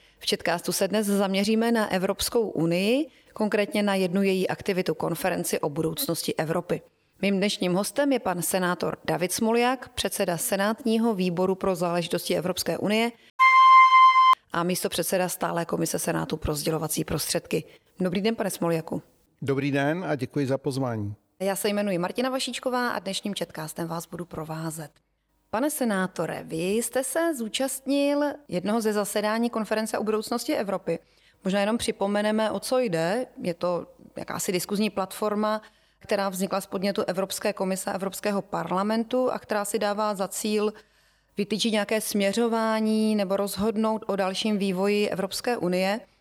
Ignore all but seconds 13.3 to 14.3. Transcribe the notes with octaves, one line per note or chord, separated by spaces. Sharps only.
C6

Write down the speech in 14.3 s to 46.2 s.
a místo předseda stále komise Senátu pro sdělovací prostředky. Dobrý den, pane Smoljaku. Dobrý den a děkuji za pozvání. Já se jmenuji Martina Vašíčková a dnešním četkástem vás budu provázet. Pane senátore, vy jste se zúčastnil jednoho ze zasedání konference o budoucnosti Evropy. Možná jenom připomeneme, o co jde. Je to jakási diskuzní platforma, která vznikla z podnětu Evropské komise a Evropského parlamentu a která si dává za cíl vytyčit nějaké směřování nebo rozhodnout o dalším vývoji Evropské unie.